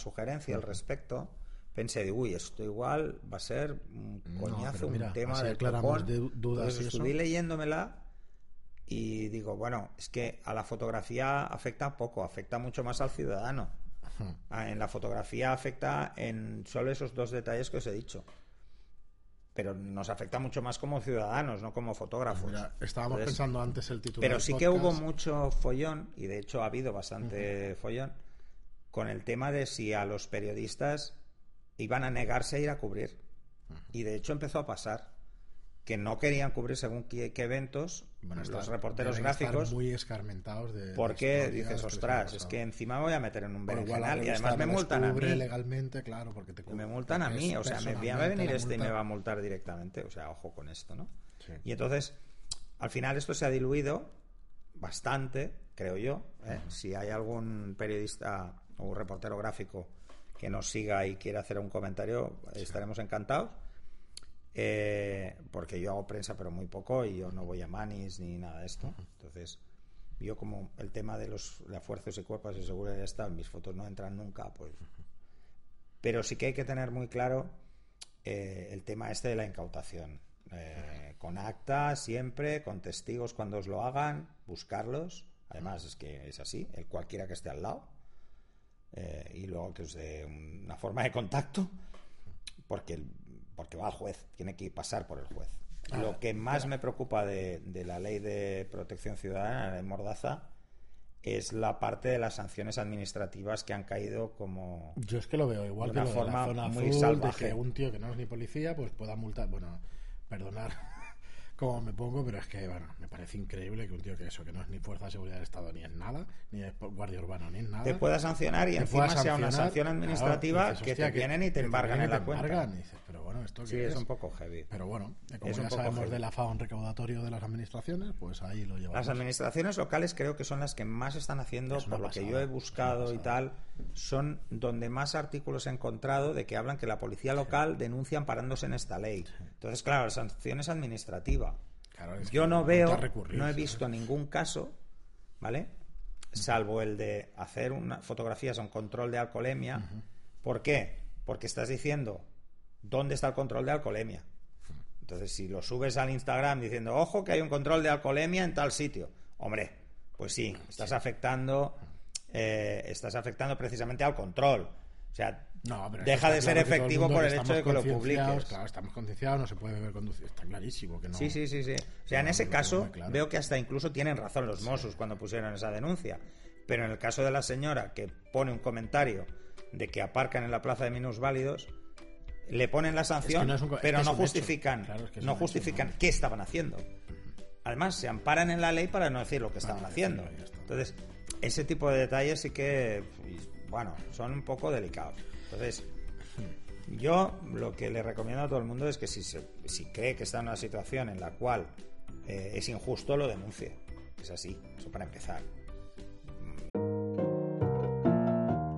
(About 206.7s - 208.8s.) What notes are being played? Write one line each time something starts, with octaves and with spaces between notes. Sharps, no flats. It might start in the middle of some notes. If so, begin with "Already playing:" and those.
G#2 A#4
D#3 F#3 C5
C2 A#4
B4
A#4
A#2 F3 E5
E5
D#2 F5